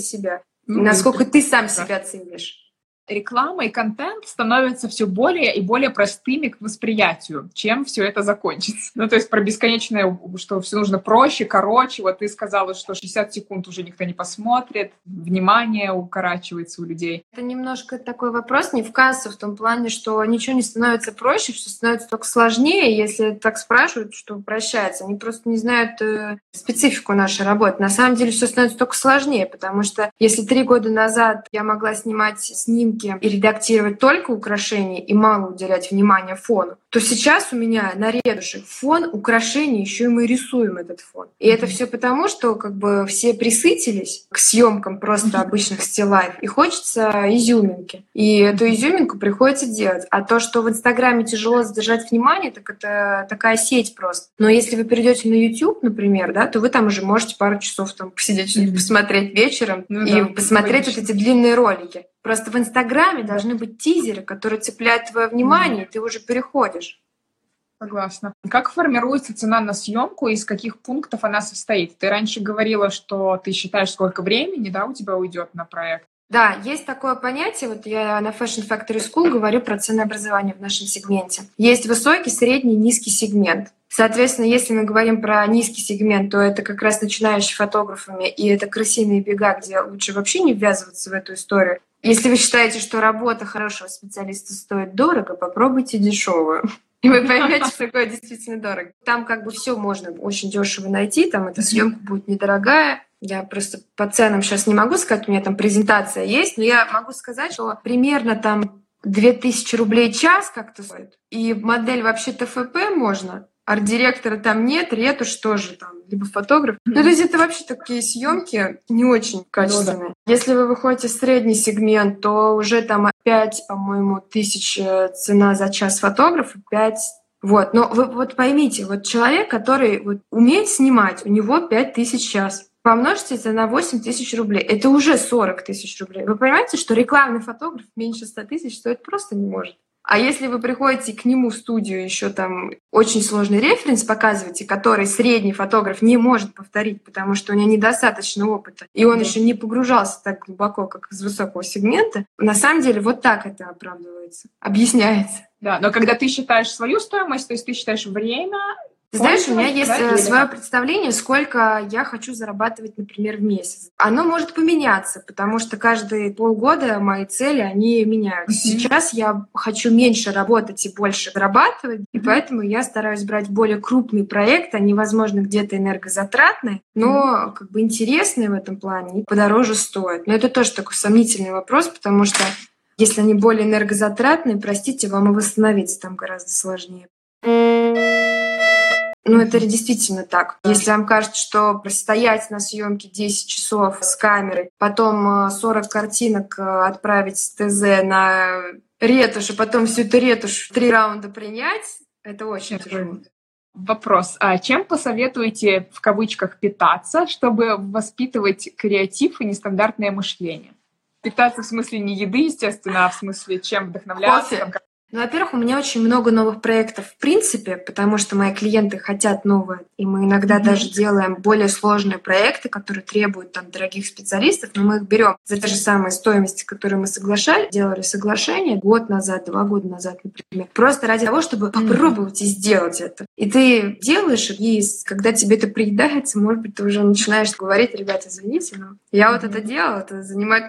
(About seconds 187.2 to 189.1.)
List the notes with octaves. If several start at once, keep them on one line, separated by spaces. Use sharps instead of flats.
A#3
E5
E5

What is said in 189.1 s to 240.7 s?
Ну, это действительно так. Если вам кажется, что простоять на съемке 10 часов с камерой, потом 40 э, картинок э, отправить с ТЗ на ретушь, а потом всю эту ретушь три раунда принять, это очень тяжело. Вопрос. А чем посоветуете в кавычках питаться, чтобы воспитывать креатив и нестандартное мышление? Питаться в смысле не еды, естественно, а в смысле чем вдохновляться? Кофе. Ну, во-первых, у меня очень много новых проектов в принципе, потому что мои клиенты хотят новое. И мы иногда mm-hmm. даже делаем более сложные проекты, которые требуют там дорогих специалистов, но мы их берем за те же самые стоимости, которые мы соглашали, делали соглашение год назад, два года назад, например. Просто ради того, чтобы mm-hmm. попробовать и сделать это. И ты делаешь, и когда тебе это приедается, может быть, ты уже начинаешь говорить, ребята, извините, но я mm-hmm. вот это делала, это занимает